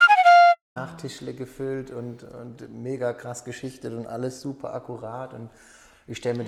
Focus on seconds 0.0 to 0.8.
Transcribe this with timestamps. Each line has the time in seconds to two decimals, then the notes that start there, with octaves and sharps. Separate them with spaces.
0.01 F6
0.09 G#5
0.17 F#5
0.25 F5